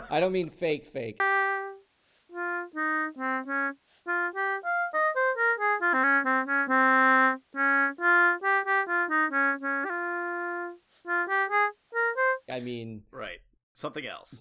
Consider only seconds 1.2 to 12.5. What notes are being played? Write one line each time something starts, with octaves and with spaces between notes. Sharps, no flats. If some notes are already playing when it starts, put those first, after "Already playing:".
Already playing: G4
F4
D#4
C4
C#4
F4
G4
F5
D#5
C5
A#4
G#4
F4
C4
C#4
C4
C#4
C4
C#4
F4
G4
G4
F4
D#4
C#4
C#4
G4
F4
F4
G4
G#4
A#4
C5